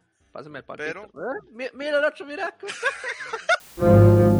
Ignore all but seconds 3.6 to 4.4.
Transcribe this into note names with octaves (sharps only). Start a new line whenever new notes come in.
G#1 G#2 F3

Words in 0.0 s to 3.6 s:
Pásame el paquete. Pero- ¿Eh? Mi- Mira el otro, mira.